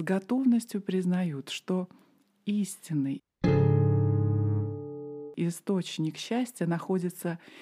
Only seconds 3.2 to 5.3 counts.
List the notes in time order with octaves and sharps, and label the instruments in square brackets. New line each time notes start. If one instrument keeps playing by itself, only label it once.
[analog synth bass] G#2 [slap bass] C#3 F3 [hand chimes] D4 A4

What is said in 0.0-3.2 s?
готовностью признают, что истинный